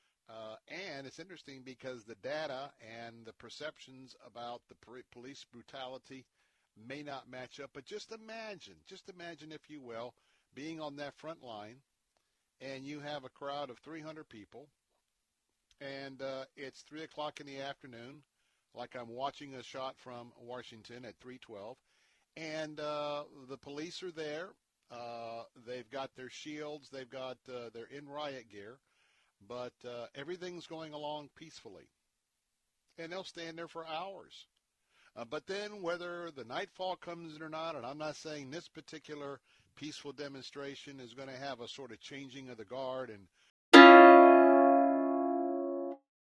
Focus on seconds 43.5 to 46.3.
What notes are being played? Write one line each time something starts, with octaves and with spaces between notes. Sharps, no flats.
C#4 E4 F4 D#5